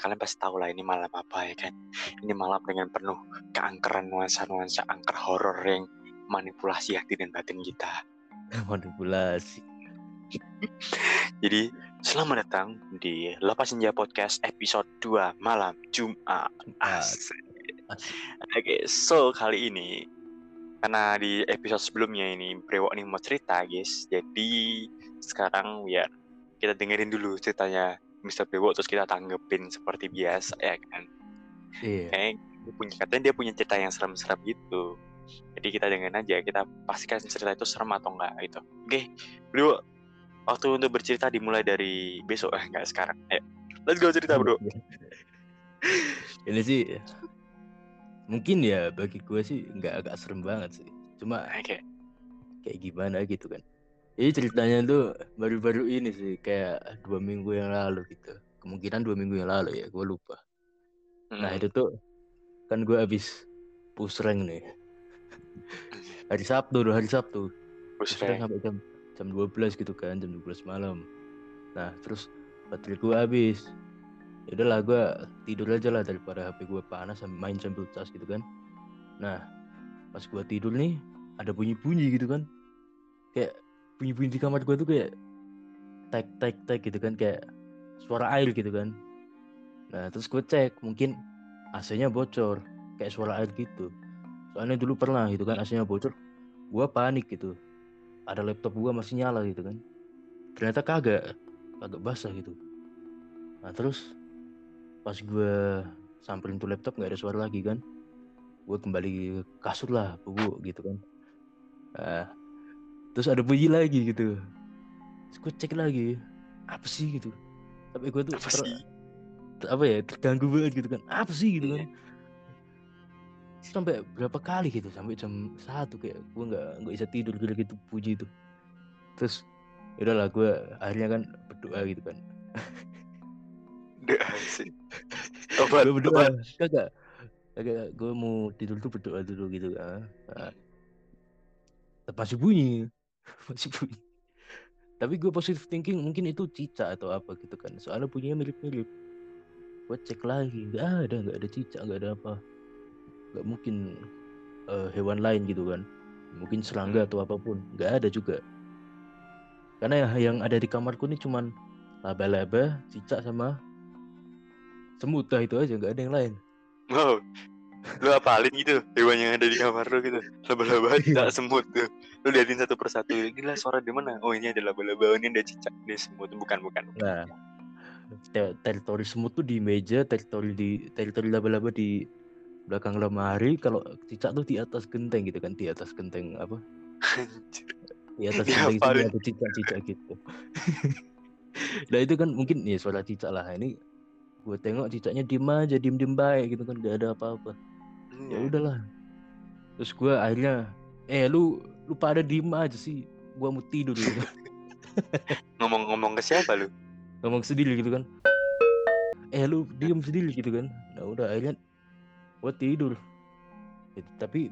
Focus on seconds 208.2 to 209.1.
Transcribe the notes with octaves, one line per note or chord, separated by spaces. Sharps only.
C#5
A#4
E5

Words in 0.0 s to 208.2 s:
kalian pasti tahu lah ini malam apa ya kan? Ini malam dengan penuh keangkeran nuansa-nuansa angker horor yang manipulasi hati dan batin kita. Manipulasi. Jadi selamat datang di Lepas Ninja Podcast episode 2 malam Jumat. Asik. Oke, so kali ini karena di episode sebelumnya ini Brewok nih mau cerita guys. Jadi sekarang biar kita dengerin dulu ceritanya Mr. Brewok terus kita tanggepin seperti biasa ya kan. Iya. Kayak punya katanya dia punya cerita yang serem-serem gitu. Jadi kita dengerin aja, kita pastikan cerita itu serem atau enggak gitu. Oke, Brewok waktu untuk bercerita dimulai dari besok eh enggak sekarang. Ayo, let's go cerita bro. Ini sih mungkin ya bagi gue sih nggak agak serem banget sih. Cuma Oke, kayak gimana gitu kan. Ini ceritanya tuh baru-baru ini sih kayak dua minggu yang lalu gitu. Kemungkinan dua minggu yang lalu ya, gue lupa. Nah Hmm, itu tuh kan gue habis push rank nih. Hari Sabtu tuh, hari Sabtu. rank. sampai jam jam 12 gitu kan, jam 12 malam. Nah terus baterai gue habis. Ya udahlah gue tidur aja lah daripada HP gue panas sambil main sambil cas gitu kan. Nah pas gue tidur nih ada bunyi-bunyi gitu kan. Kayak bunyi-bunyi di kamar gue tuh kayak tek tek tek gitu kan kayak suara air gitu kan. Nah terus gue cek mungkin AC-nya bocor kayak suara air gitu. Soalnya dulu pernah gitu kan AC-nya bocor. Gue panik gitu. Ada laptop gue masih nyala gitu kan. Ternyata kagak, kagak basah gitu. Nah terus pas gue samperin tuh laptop nggak ada suara lagi kan. Gue kembali ke kasur lah, bubuk gitu kan. Nah, terus ada bunyi lagi gitu. Terus gue cek lagi, apa sih gitu. Tapi gue tuh Apa ter- apa ya terganggu banget gitu kan. Apa sih gitu Iya. kan. Sampai berapa kali gitu, sampai jam satu kayak gue nggak nggak bisa tidur gitu gitu puji itu. Terus ya udahlah gue akhirnya kan berdoa gitu kan. Udah sih. Obat, gue berdoa. kagak kagak gue mau tidur tuh berdoa dulu gitu kan nah, masih bunyi. Masih bunyi. Tapi gue positive thinking mungkin itu cicak atau apa gitu kan. Soalnya bunyinya mirip-mirip. Gue cek lagi nggak ada nggak ada cicak nggak ada apa nggak mungkin eh, hewan lain gitu kan mungkin serangga atau apa pun nggak ada juga karena yang, yang ada di kamarku ini cuman laba-laba cicak sama semut dah itu aja nggak ada yang lain Wow. Lu apalin gitu hewan yang ada di kamar lu gitu. Laba-laba tidak semut tuh. Lu liatin satu persatu. Inilah suara di mana? Oh ini ada laba-laba, ini ada cicak, ini semut. Bukan, bukan. bukan. Nah, te- teritori semut tuh di meja, teritori di teritori laba-laba di belakang lemari. Kalau cicak tuh di atas genteng gitu kan, di atas genteng apa? Di atas Dia genteng itu ada cicak-cicak gitu. nah itu kan mungkin ya suara cicak lah. Ini gue tengok cicaknya diem aja, diem-diem baik gitu kan, gak ada apa-apa. Ya Iya. udahlah. Terus gue akhirnya, eh lu lu pada diem aja sih, gua mau tidur gitu. Ngomong-ngomong ke siapa lu? ngomong sendiri gitu kan